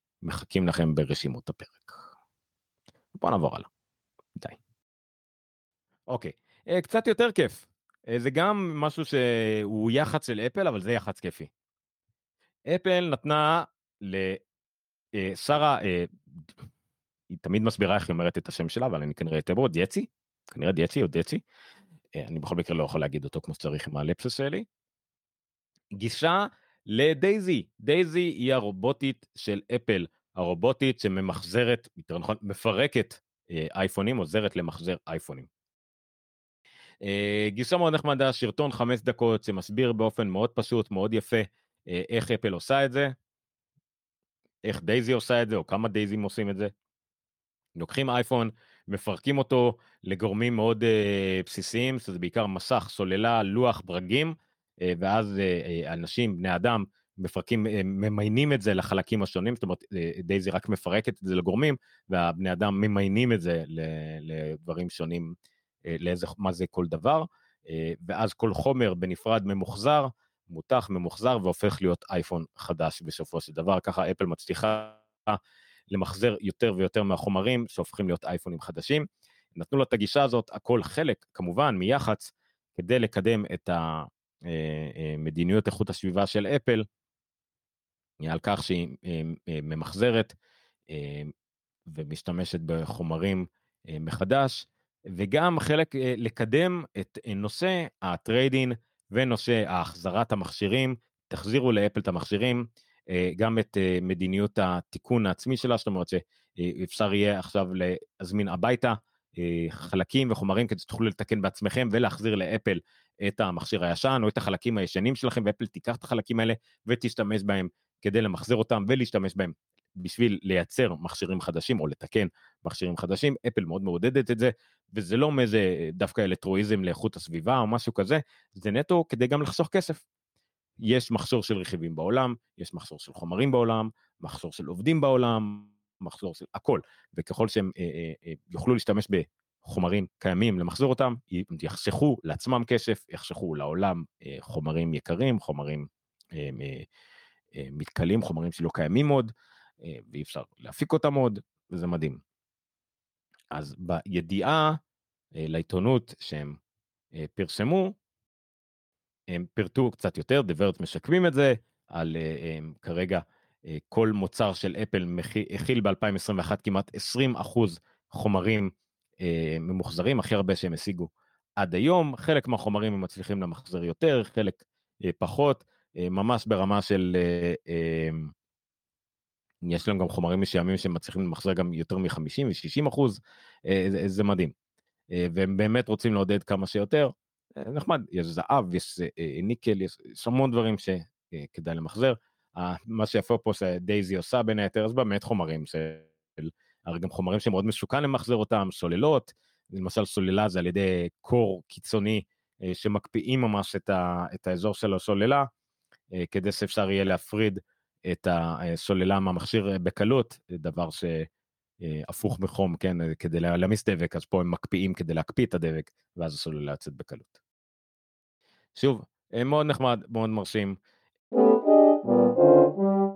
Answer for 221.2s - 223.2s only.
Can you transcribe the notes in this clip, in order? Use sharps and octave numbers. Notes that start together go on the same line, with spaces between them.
A3 B3 C#4 G4 A4 B4
D4 G4 G#4 D#5
A#2 G3 B3
D3 D#3 C#4 F4 C5
G3